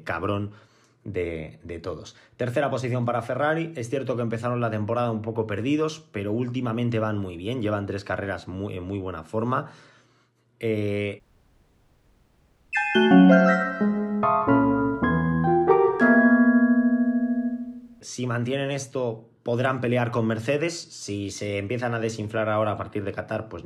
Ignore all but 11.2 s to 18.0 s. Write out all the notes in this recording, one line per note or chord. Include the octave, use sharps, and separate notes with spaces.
G#5 G6 A6 C7 D#7 E7
A3 F#4 F#6 G7
F#3 C#4 F5 F#5
C5 E5 F6 G6
E6 G6 A#6 B6
G#3
E5 F5 A5 C6 C#6 D#6
C2 A#2 C#4 A4 B5 F6
E2 E3 B3 C6 G#6
F4 G5
F#4 G4 A4 A#4 A#5 D6
A#3 B3 G#6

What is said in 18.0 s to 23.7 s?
si mantienen esto, podrán pelear con Mercedes. Si se empiezan a desinflar ahora a partir de Qatar, pues